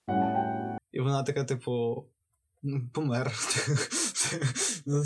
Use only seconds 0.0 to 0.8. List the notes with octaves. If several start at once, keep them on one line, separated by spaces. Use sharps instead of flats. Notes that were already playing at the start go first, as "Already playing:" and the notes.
A2 G3 C#4 F#5
A5
G5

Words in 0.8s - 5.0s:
І вона така, типу, ну, помер. Вона